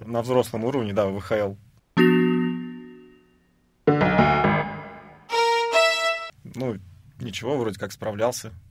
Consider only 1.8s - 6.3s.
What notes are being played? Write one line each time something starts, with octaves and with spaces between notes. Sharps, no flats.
F3 B3 D4 F#4 A#6 F7
D3
B1
D2
G#1
A#4
E5